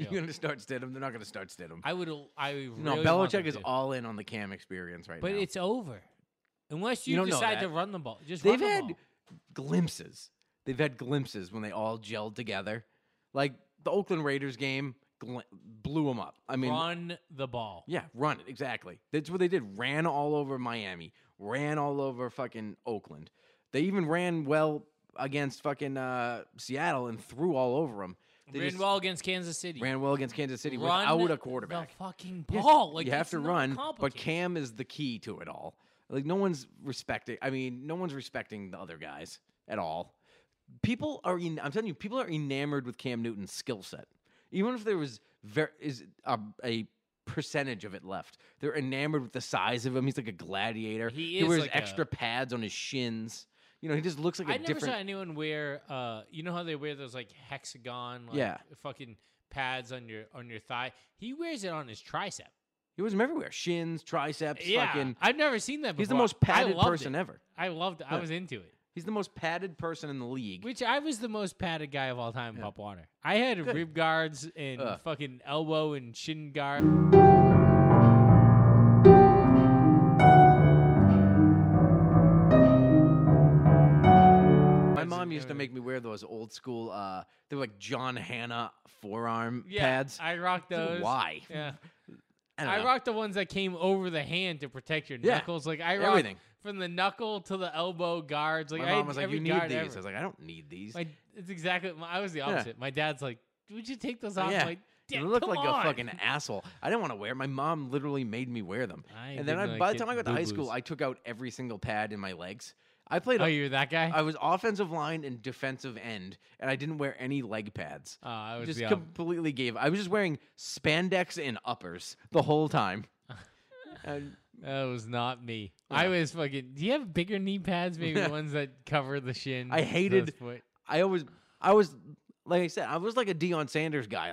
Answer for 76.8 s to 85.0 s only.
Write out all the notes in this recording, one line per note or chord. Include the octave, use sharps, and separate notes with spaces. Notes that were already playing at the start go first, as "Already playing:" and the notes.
Already playing: F#2 D#3
F#1 G4
F#1
A#2
A#1
A#2
A#1 G4
C3
D#3
D2 F#5
D2
G2
D#3
A1
A1
C3 D#5
D#3
D2
D2
F#2 F#5
D3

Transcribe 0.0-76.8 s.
you're going to start Stidham. They're not going to start Stidham. I would, I really no, Belichick is to. all in on the Cam experience right but now. it's over unless you, You decide to run the ball. Just They've the had ball. glimpses. They've had glimpses when they all gelled together. Like the Oakland Raiders game gl- blew them up. I mean, run the ball. Yeah, run it exactly. That's what they did. Ran all over Miami. Ran all over fucking Oakland. They even ran well against fucking uh, Seattle and threw all over them. They ran just well against Kansas City. ran well against Kansas City run without a quarterback. The fucking ball. Like you have to run, but. Cam is the key to it all. Like no one's respecting. I mean, no one's respecting the other guys at all. People are. En- I'm telling you, people are enamored with Cam Newton's skill set. Even if there was very is a, a percentage of it left, they're enamored with the size of him. He's like a gladiator. He is wears like a- extra pads on his shins. You know, he just looks like a I never different. saw anyone wear. Uh, you know how they wear those like hexagon, like, Yeah. fucking pads on your on your thigh. He wears it on his tricep. he wears them everywhere: shins, triceps. Yeah, fucking. I've never seen that. before. He's the most I padded loved person it. ever. I loved. it. I was into it. He's the most padded person in the league. Which I was the most padded guy of all time in Pop Warner. I had rib guards and Ugh. fucking elbow and shin guards.